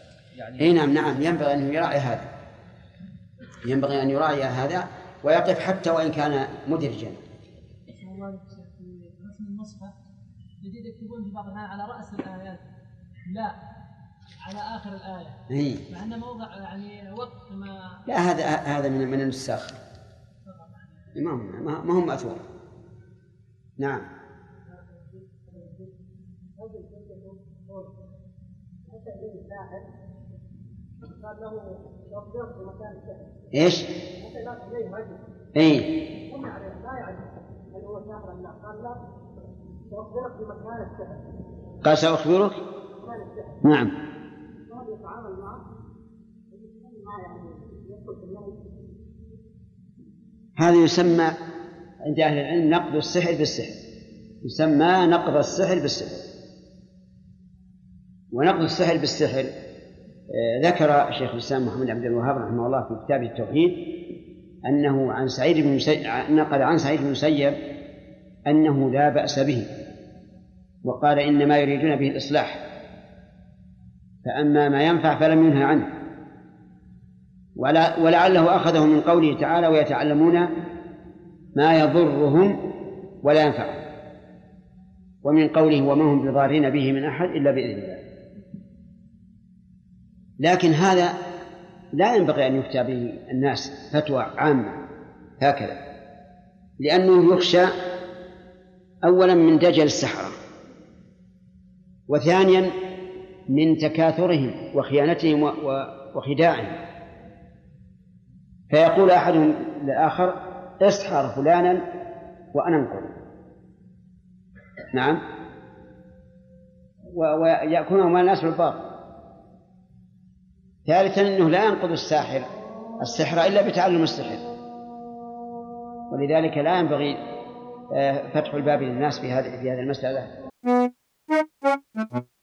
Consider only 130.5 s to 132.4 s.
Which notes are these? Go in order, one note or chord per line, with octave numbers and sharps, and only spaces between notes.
B3
D#4
C#4
A3
B2